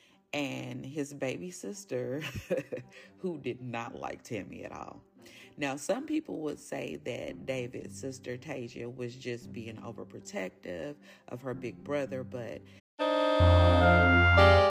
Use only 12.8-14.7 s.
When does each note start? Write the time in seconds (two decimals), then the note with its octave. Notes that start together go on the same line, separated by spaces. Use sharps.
13.00 D4 D#4 C5
13.40 F2
13.82 F5
14.36 G#3 G4 D5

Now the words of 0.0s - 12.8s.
and his baby sister, who did not like Tammy at all. Now, some people would say that David's sister Tasia was just being overprotective of her big brother, but